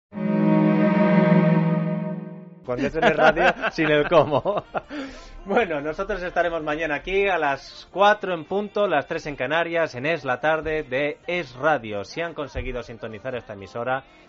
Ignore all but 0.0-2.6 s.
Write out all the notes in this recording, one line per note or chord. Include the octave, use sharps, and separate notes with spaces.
E3 F#3 G#3 D#4